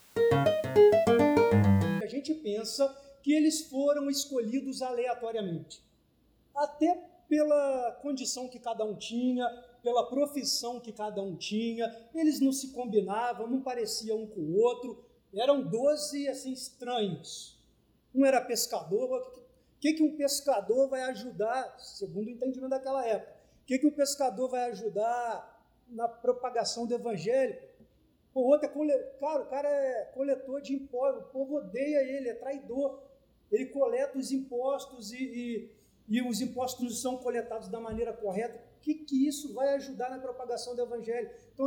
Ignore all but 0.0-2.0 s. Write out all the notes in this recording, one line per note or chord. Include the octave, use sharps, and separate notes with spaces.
A#4
C#3
D#5
C3
G#4
E5
A#3
D4
A#4
G#2
G2
E3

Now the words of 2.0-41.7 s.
a gente pensa que eles foram escolhidos aleatoriamente. Até pela condição que cada um tinha, pela profissão que cada um tinha, eles não se combinavam, não pareciam um com o outro, eram doze assim estranhos. Um era pescador, o que, que um pescador vai ajudar, segundo o entendimento daquela época, o que, que um pescador vai ajudar na propagação do evangelho? O outro é coletor, cara, o cara é coletor de impostos, o povo odeia ele, é traidor. Ele coleta os impostos e, e, e os impostos não são coletados da maneira correta. O que, que isso vai ajudar na propagação do Evangelho? Então